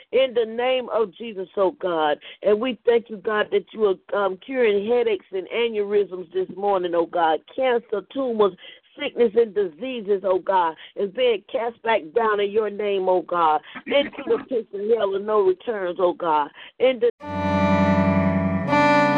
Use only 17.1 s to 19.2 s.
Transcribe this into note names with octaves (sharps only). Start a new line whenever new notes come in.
F#2 E3 G3 D4
C#3 G3 B3 D4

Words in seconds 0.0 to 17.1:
In the name of Jesus, oh God. And we thank you, God, that you are um, curing headaches and aneurysms this morning, oh God. Cancer, tumors, sickness and diseases, oh God, is being cast back down in your name, oh God, into the pits of hell and no returns, oh God. In the